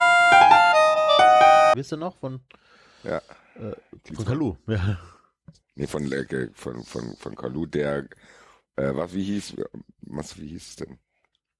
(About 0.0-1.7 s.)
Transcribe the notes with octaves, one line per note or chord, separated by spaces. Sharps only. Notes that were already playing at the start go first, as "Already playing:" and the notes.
Already playing: F5 B5
G5
G#5
F5 A5
D#5
D#5
D5
D#5 F#5
G5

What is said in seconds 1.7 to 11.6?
Wisst ihr noch? Von, Ja. von Kalu. Ja. Nee, von, äh, von, von, von Kalu, der, äh, was, wie hieß, was, wie hieß es denn?